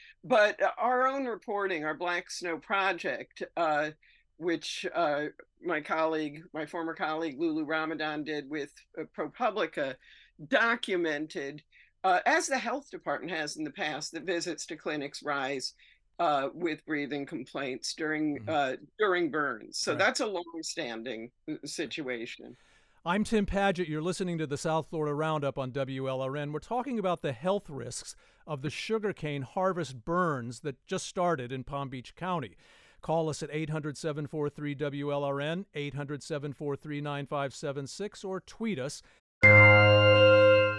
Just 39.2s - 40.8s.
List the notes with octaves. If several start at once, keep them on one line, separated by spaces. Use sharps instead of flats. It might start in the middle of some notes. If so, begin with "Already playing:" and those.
G#2 C5 F6 C7
C5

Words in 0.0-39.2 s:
But uh, our own reporting, our Black Snow Project, uh, which uh, my colleague, my former colleague Lulu Ramadan did with uh, ProPublica, documented, uh, as the health department has in the past, that visits to clinics rise uh, with breathing complaints during mm-hmm. uh, during burns. So right. that's a long-standing uh, situation. I'm Tim Padgett. You're listening to the South Florida Roundup on WLRN. We're talking about the health risks of the sugarcane harvest burns that just started in Palm Beach County. Call us at 800 743 WLRN, 800 743 9576, or tweet us